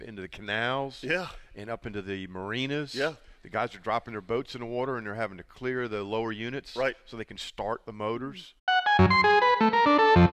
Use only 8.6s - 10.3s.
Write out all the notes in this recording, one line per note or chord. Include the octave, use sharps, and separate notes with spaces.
F#5
G#5
F#2
C6
G#4
B4
A3
A#4
D4
A4
F2